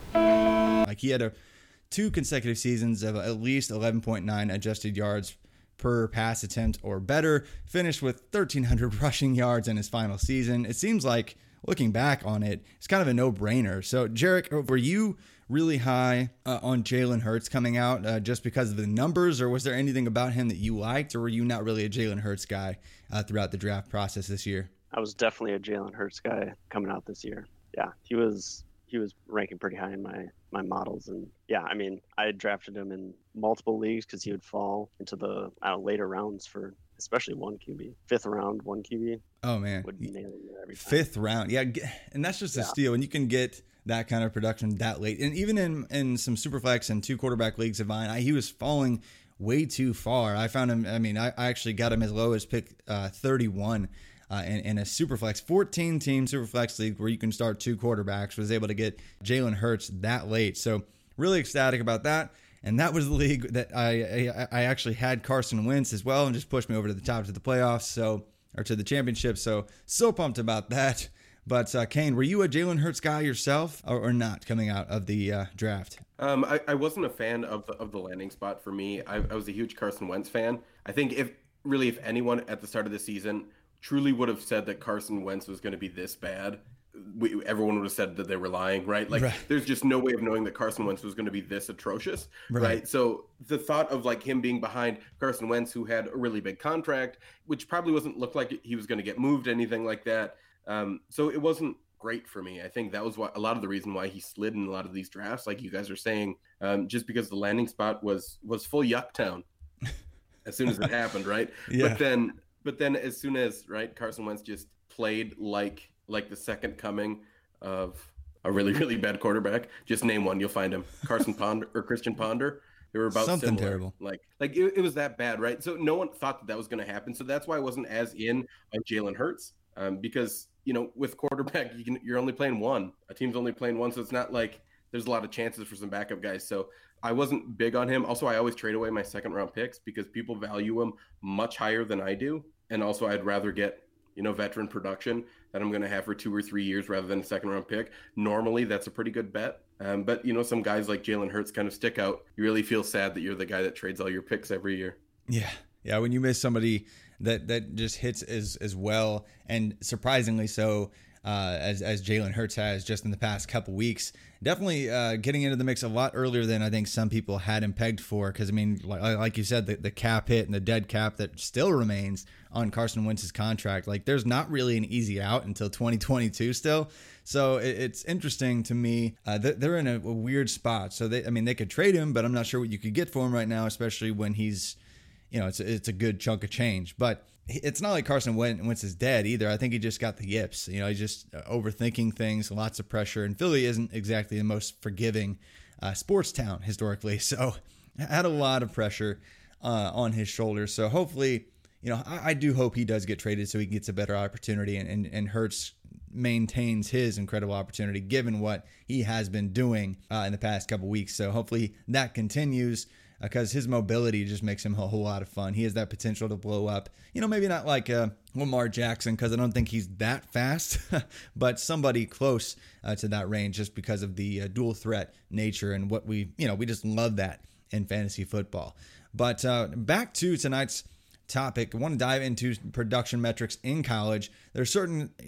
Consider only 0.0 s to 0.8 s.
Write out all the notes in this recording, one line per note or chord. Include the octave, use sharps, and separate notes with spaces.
A3 E4
E4
E4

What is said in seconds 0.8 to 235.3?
Like he had a two consecutive seasons of at least 11.9 adjusted yards per pass attempt or better, finished with 1,300 rushing yards in his final season. It seems like, looking back on it, it's kind of a no brainer. So, Jerrick, were you really high uh, on Jalen Hurts coming out uh, just because of the numbers, or was there anything about him that you liked, or were you not really a Jalen Hurts guy uh, throughout the draft process this year? I was definitely a Jalen Hurts guy coming out this year. Yeah, he was he was ranking pretty high in my my models. And yeah, I mean, I drafted him in multiple leagues because he would fall into the uh, later rounds for especially one QB, fifth round, one QB. Oh man, would nail him every time. Fifth round, yeah, and that's just a steal. And you can get that kind of production that late, and even in in some superflex and two quarterback leagues of mine, I, he was falling way too far. I found him. I mean, I, I actually got him as low as pick uh, thirty one uh, in, in, a superflex 14 team superflex league where you can start two quarterbacks was able to get Jalen Hurts that late. So really ecstatic about that. And that was the league that I, I, I actually had Carson Wentz as well and just pushed me over to the top to the playoffs. So or to the championship. So so pumped about that. But uh, Kane, were you a Jalen Hurts guy yourself, or, or, not coming out of the uh, draft? Um, I, I, wasn't a fan of the of the landing spot for me. I, I was a huge Carson Wentz fan. I think if really if anyone at the start of the season truly would have said that Carson Wentz was going to be this bad, we, everyone would have said that they were lying, right? Like, right. there's just no way of knowing that Carson Wentz was going to be this atrocious, right. right. So the thought of like him being behind Carson Wentz, who had a really big contract, which probably wasn't look like he was going to get moved, anything like that. Um, so it wasn't great for me. I think that was what a lot of the reason why he slid in a lot of these drafts, like you guys are saying, um, just because the landing spot was was full yuck town as soon as it happened, right? Yeah. But then but then as soon as right, Carson Wentz just played like like the second coming of a really really bad quarterback. Just name one, you'll find him. Carson Ponder or Christian Ponder. They were about something similar. terrible. Like like it, it, was that bad, right? So no one thought that that was going to happen. So that's why I wasn't as in on Jalen Hurts um, because you know, with quarterback, you can you're only playing one. A team's only playing one, so it's not like there's a lot of chances for some backup guys. So I wasn't big on him. Also, I always trade away my second round picks because people value them much higher than I do. And also, I'd rather get you know veteran production that I'm going to have for two or three years rather than a second round pick. Normally, that's a pretty good bet. Um, but you know, some guys like Jalen Hurts kind of stick out. You really feel sad that you're the guy that trades all your picks every year. Yeah. Yeah, when you miss somebody that that just hits as as well and surprisingly so uh, as as Jalen Hurts has just in the past couple weeks. Definitely uh, getting into the mix a lot earlier than I think some people had him pegged for. Because I mean, like, like, you said, the, the cap hit and the dead cap that still remains on Carson Wentz's contract. Like, there's not really an easy out until 2022 still. So it, it's interesting to me. Uh, they're in a, a weird spot. So they, I mean, they could trade him, but I'm not sure what you could get for him right now, especially when he's you know, it's it's a good chunk of change. But it's not like Carson Wentz is dead either. I think he just got the yips. You know, he's just overthinking things, lots of pressure, and Philly isn't exactly the most forgiving uh, sports town historically. So had a lot of pressure uh, on his shoulders. So hopefully, you know, I, I, do hope he does get traded so he gets a better opportunity and, and, and Hurts maintains his incredible opportunity given what he has been doing uh, in the past couple weeks. So hopefully that continues because his mobility just makes him a whole lot of fun. He has that potential to blow up. You know, maybe not like uh, Lamar Jackson because I don't think he's that fast, but somebody close uh, to that range just because of the uh, dual threat nature and what we, you know, we just love that in fantasy football. But uh, back to tonight's topic. I want to dive into production metrics in college. There are certain